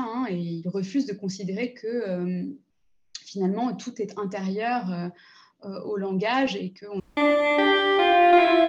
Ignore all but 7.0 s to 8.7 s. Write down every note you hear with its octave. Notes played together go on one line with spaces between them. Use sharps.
D4
G4
F4
F4
E4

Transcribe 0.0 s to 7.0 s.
hein, et il refuse de considérer que finalement, tout est intérieur euh, euh, au langage et qu'on